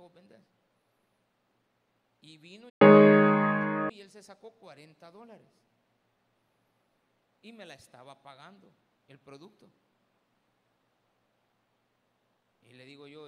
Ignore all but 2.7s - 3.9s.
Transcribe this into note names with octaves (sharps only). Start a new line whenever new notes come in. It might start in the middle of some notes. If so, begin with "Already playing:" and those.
D#3 G#3 D#4 G#4 C#5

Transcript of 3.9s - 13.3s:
y él se sacó 40 dólares. Y me la estaba pagando el producto. Y le digo yo,